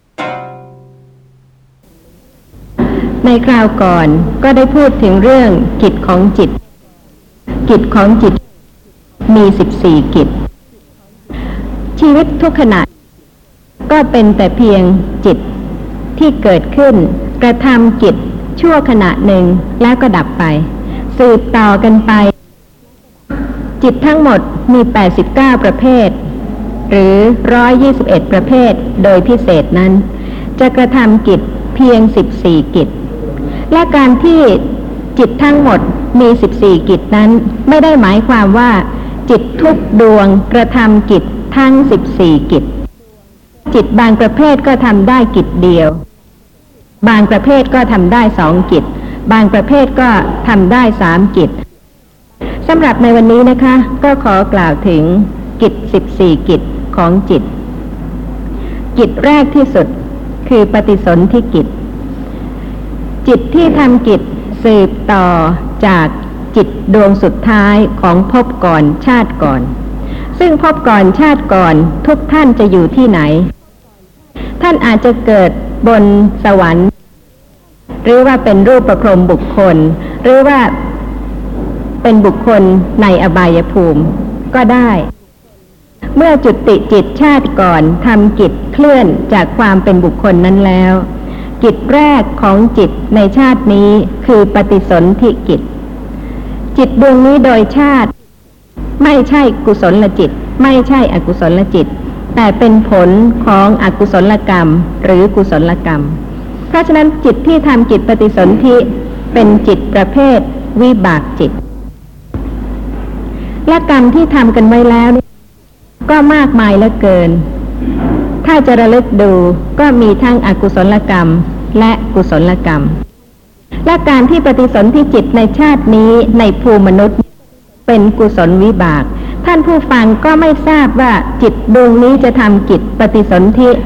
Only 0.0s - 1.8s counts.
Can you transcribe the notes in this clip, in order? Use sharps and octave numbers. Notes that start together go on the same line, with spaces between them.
C3 F#3 G3 F4 F#4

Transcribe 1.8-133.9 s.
ในคราวก่อนก็ได้พูดถึงเรื่องกิจของจิตกิจของจิตมีสิบสี่กิจชีวิตทุกขณะก็เป็นแต่เพียงจิตที่เกิดขึ้นกระทำกิจชั่วขณะหนึ่งแล้วก็ดับไปสืบต่อกันไปจิตทั้งหมดมี 89 ประเภท หรือ 121 ประเภท โดยพิเศษนั้นจะกระทำกิจเพียง 14 กิจ และการที่จิตทั้งหมด มี 14 กิจนั้น ไม่ได้หมายความว่าจิตทุกดวงกระทำกิจทั้งสิบสี่กิจจิตบางประเภทก็ทำได้กิจเดียวบางประเภทก็ทำได้สองกิจบางประเภทก็ทำได้สามกิจำหรับในวันนี้นะคะ ก็ขอกล่าวถึงกิจสิบสี่กิจของจิตกิจแรกที่สุดคือปฏิสนธิกิจจิตที่ทำกิจสืบต่อจากจิตดวงสุดท้ายของภพก่อนชาติก่อนซึ่งภพก่อนชาติก่อนทุกท่านจะอยู่ที่ไหนท่านอาจจะเกิดบนสวรรค์หรือว่าเป็นรูปประพรมบุคคลหรือว่าเป็นบุคคลในอบายภูมิก็ได้เมื่อจุติจิตชาติก่อนทำกิจเคลื่อนจากความเป็นบุคคลนั้นแล้วกิจแรกของจิตในชาตินี้คือปฏิสนธิกิจจิตดวงนี้โดยชาติไม่ใช่กุศลจิตไม่ใช่อกุศลจิตแต่เป็นผลของอกุศลกรรมหรือกุศลกรรมเพราะฉะนั้นจิตที่ทำกิจปฏิสนธิเป็นจิตประเภทวิบากจิตและกรรมที่ทำกันไว้แล้วก็มากมายเหลือเกินถ้าจะระลึกดูก็มีทั้งอกุศลกรรมและกุศลกรรมและการที่ปฏิสนธิจิตในชาตินี้ในภูมิมนุษย์เป็นกุศลวิบากท่านผู้ฟังก็ไม่ทราบว่าจิตดวงนี้จะทำกิจปฏิสนธิ